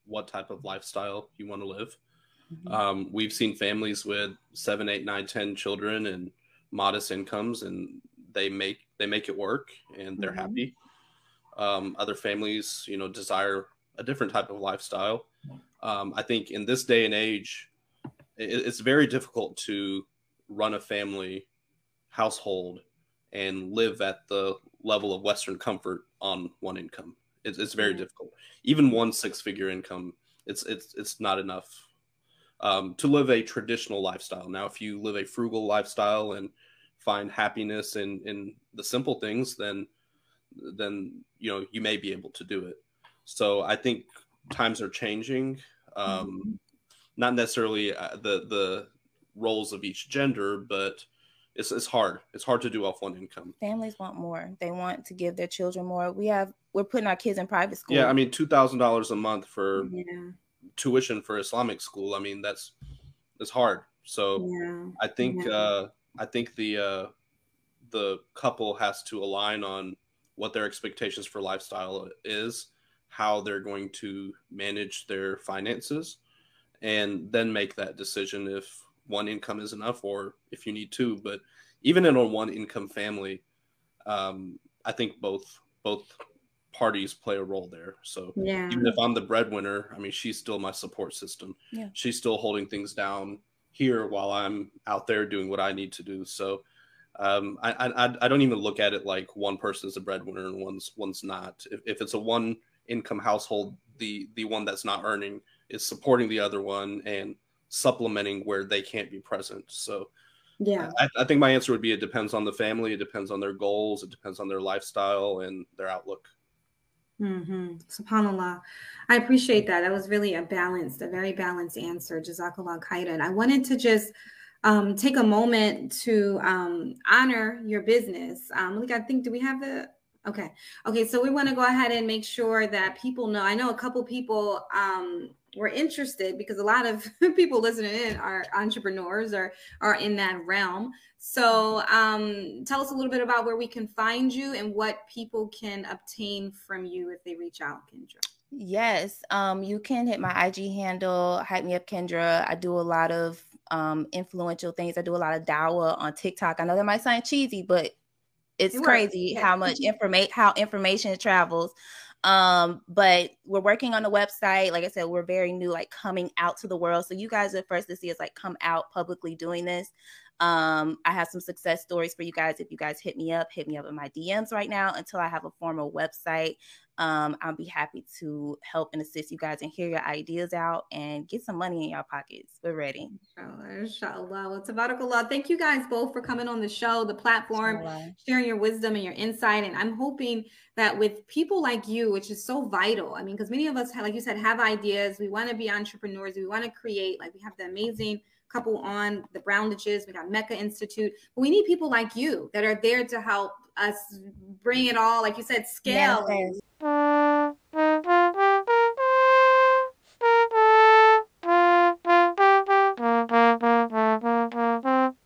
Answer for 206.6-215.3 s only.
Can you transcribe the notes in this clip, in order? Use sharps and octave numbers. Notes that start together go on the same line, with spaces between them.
D4
D#4
F4
G4
A#4
C5
A#4
A4
F4
F4
G4
G4
A#3
A#3
A#3
A3
A#3
A#3
C4